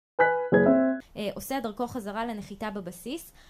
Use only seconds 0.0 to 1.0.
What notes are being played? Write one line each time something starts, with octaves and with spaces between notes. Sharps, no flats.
B4 G#5 F#6 B6
F#1 G#4 B4 G#6
C4 E5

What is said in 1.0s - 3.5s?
אה, עושה דרכו חזרה לנחיתה בבסיס.